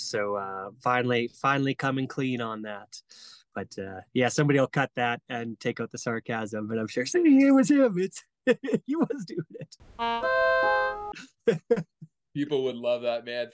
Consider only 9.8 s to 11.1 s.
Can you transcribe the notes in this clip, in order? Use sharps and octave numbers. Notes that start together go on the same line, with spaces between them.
A#3
C5 E5
G#4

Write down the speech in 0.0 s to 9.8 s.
So uh, finally, finally coming clean on that. But uh, yeah, somebody will cut that and take out the sarcasm. But I'm sure saying it was him. It's he was doing